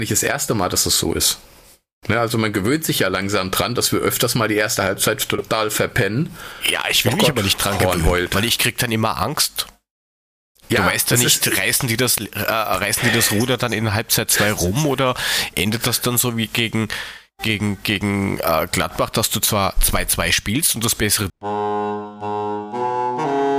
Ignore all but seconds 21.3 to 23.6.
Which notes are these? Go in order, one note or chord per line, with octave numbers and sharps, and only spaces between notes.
G#2
G#2
B2
D#3
C#3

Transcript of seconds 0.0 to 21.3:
nicht das erste Mal, dass das so ist. Ne, also man gewöhnt sich ja langsam dran, dass wir öfters mal die erste Halbzeit total verpennen. Ja, ich will Oh mich Gott, aber nicht dran gewöhnen, heult. weil ich krieg dann immer Angst. du weißt ja nicht, reißen die das, äh, reißen die das Ruder dann in Halbzeit 2 rum oder endet das dann so wie gegen gegen, gegen äh, Gladbach, dass du zwar 2-2 spielst und das bessere